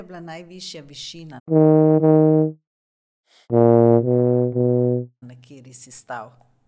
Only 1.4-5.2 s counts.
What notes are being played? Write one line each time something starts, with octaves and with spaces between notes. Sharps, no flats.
D#3
D#3
A#2
B2
B2